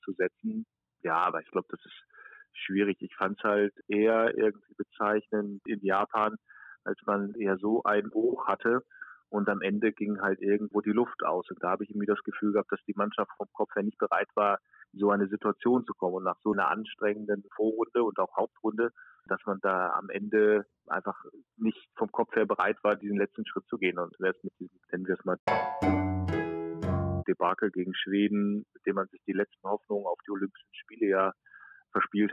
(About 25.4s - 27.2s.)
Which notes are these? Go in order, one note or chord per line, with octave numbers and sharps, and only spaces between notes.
C#5 F5 F#5 A5 B5
F#2 D4 F#5
E3 G#4
C#2 F#2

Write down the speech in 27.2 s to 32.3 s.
Debakel gegen Schweden, mit dem man sich die letzten Hoffnungen auf die Olympischen Spiele ja verspielt